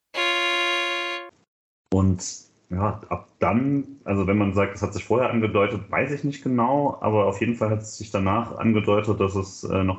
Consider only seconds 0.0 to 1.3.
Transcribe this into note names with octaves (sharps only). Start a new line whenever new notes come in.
F4 C#5